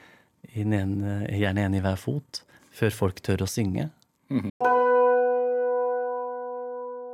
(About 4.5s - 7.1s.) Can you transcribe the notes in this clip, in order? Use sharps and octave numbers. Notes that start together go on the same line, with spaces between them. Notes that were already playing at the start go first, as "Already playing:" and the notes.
B3 B4